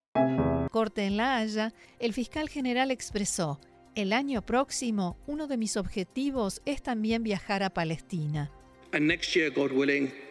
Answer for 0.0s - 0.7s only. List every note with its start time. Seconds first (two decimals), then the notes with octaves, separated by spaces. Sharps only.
0.15 C3 E5 G#5
0.38 E2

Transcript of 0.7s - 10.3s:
Corte en La Haya, el fiscal general expresó el año próximo, uno de mis objetivos es también viajar a Palestina. And next year, God willing,